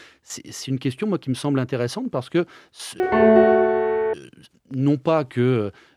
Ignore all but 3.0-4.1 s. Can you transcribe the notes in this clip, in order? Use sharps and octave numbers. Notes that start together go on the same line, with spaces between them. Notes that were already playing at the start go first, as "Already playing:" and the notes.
Already playing: F#4
A3
F#4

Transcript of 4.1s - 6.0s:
non pas que